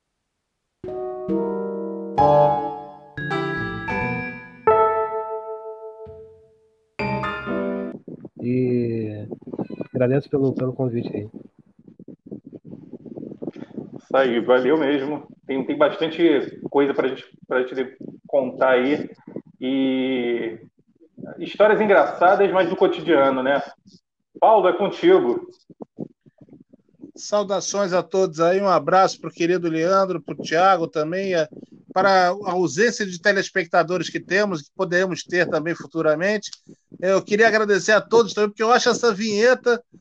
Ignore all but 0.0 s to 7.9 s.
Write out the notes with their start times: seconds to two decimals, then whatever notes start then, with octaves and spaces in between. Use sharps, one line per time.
0.84 F#4 D#5
1.28 G3 E4 A#4
2.18 D3 G#5
3.17 D3 F3 G#6
3.31 E4 G4
3.57 A#1 A2
3.88 F#1 G3 B3 A5 D7
4.01 B2 F3 A#3
4.67 A4 E5
6.99 C2 G#3 D#5 A5 D7
7.23 C6 D#6 F6 A6
7.47 G3 B3 E4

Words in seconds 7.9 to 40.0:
E agradeço pelo, pelo convite aí. Isso aí, valeu mesmo. Tem, tem bastante coisa para gente, a gente contar aí. E histórias engraçadas, mas do cotidiano, né? Paulo, é contigo. Saudações a todos aí, um abraço para o querido Leandro, para o Tiago também, para a ausência de telespectadores que temos, que podemos ter também futuramente. Eu queria agradecer a todos também, porque eu acho essa vinheta